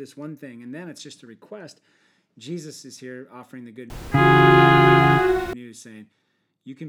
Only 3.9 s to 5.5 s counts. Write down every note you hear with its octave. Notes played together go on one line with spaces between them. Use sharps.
C#3 E3 F4 F#4 G#4 F#5